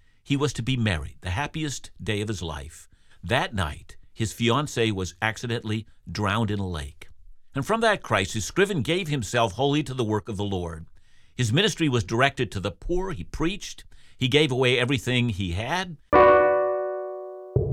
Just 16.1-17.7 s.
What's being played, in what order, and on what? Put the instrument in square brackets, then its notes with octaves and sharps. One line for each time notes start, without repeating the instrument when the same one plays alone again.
[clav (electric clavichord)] F#4 B4 D5